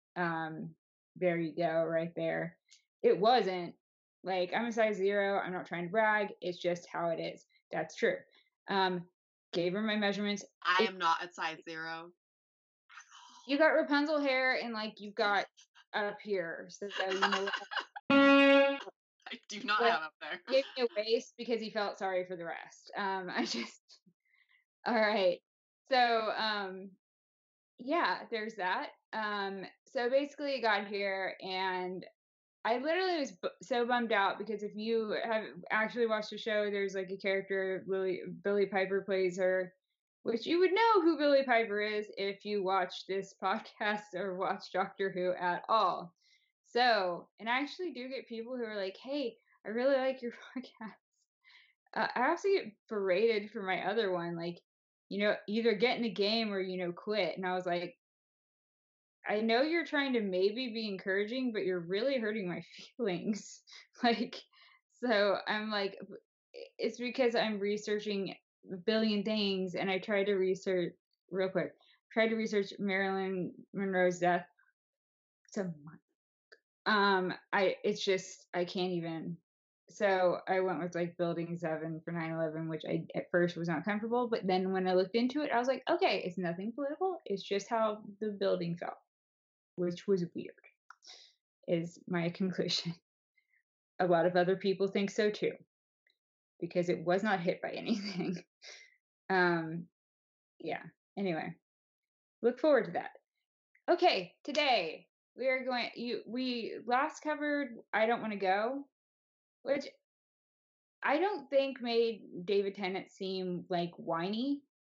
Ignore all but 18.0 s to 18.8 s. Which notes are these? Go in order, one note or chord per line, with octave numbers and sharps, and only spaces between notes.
C#4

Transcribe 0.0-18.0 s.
Um, there you go, right there. It wasn't. Like I'm a size zero. I'm not trying to brag. It's just how it is. That's true. Um, gave her my measurements. I It- am not at size zero. You got Rapunzel hair and like you've got up here. So you know?